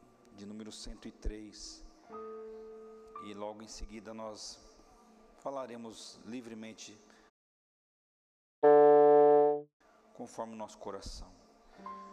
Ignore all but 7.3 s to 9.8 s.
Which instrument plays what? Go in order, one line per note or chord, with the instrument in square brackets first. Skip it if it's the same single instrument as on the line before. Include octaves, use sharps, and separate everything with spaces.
[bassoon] D3